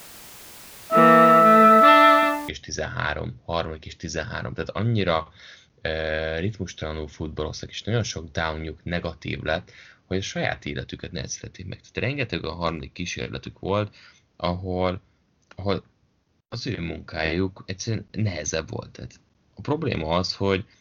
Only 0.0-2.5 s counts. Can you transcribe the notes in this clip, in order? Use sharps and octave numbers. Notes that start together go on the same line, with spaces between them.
E3 A#3 E5
A3
D4